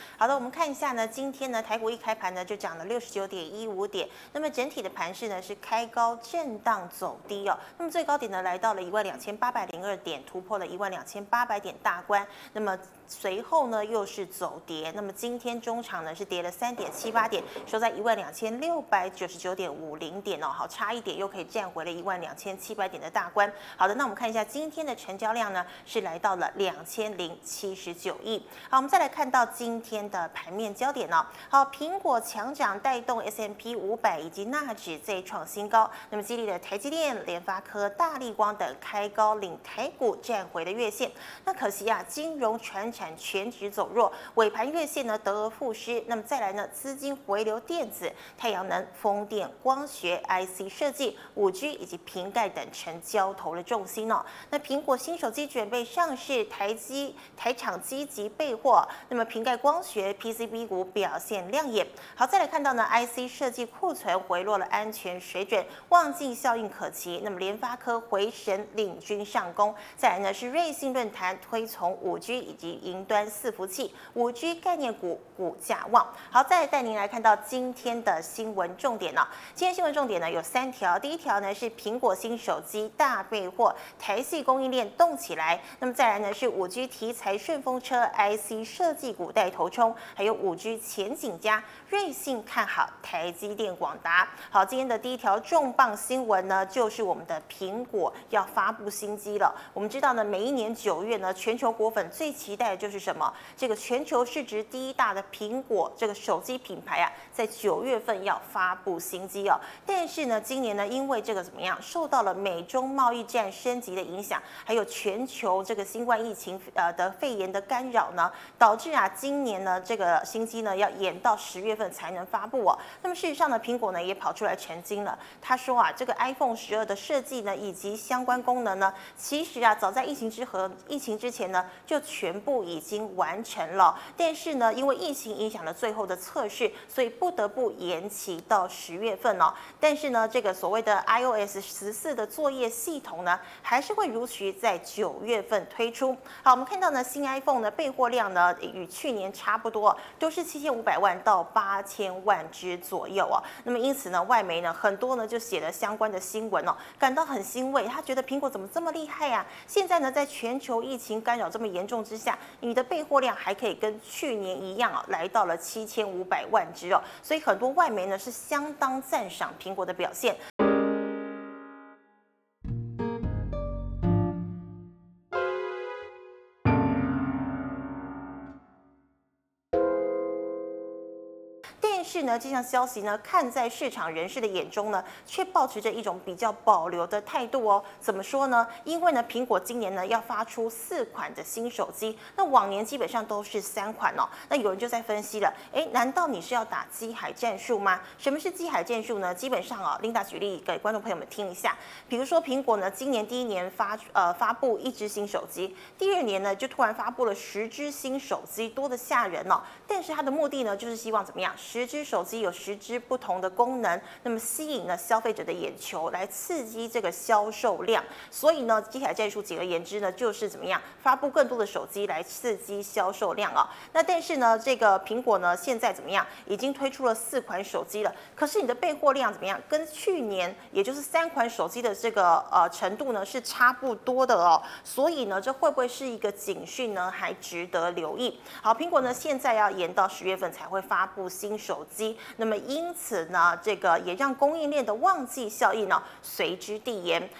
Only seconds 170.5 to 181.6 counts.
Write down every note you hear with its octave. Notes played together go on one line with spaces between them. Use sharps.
G#3 C#4 G4 A#4 D5
A#2 D#3
A#3 G#4 A#4
F#1 D#2 G#2
D5
A1 G#2 F3 D4
F#4 G#4 B4 C5 F5
C2 F#2 C#3 A#3 A4 D7
E4 G#4 B4 C5 F5